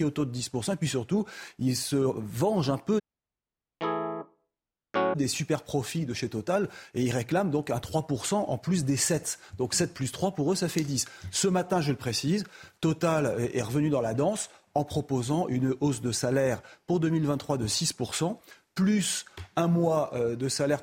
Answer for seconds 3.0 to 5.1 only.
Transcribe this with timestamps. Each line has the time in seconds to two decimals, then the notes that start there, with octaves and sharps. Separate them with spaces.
3.81 E3 A3 E4 G#4
4.94 A2 F#3 C#4 F#4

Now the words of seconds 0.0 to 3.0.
est autour de 10%. Et puis surtout, il se venge un peu